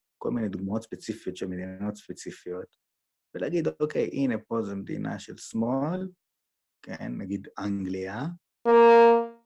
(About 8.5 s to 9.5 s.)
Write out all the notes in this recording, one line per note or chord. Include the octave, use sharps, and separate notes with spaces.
A#3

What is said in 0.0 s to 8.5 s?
כל מיני דוגמאות ספציפיות של מדינות ספציפיות, ולהגיד, אוקיי, הנה פה זו מדינה של שמאל, כן, נגיד אנגליה,